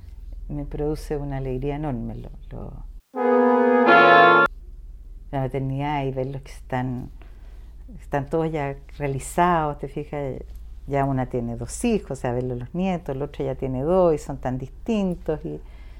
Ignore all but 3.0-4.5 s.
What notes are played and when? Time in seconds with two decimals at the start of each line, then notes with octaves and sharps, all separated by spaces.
3.16 A#3 B3 G#4
3.86 A#2 E3 C#4 F4 A4